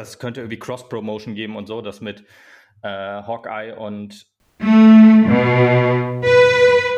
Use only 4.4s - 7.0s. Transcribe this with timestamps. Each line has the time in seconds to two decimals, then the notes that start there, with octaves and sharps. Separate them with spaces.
4.63 A3
5.27 B2
6.24 B4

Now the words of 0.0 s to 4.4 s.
es könnte irgendwie Cross-Promotion geben und so, das mit äh, Hawkeye und,